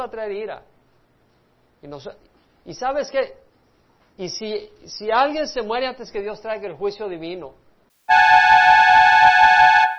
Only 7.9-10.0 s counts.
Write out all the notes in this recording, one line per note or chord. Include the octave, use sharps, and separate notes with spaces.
F#5 G#5 A5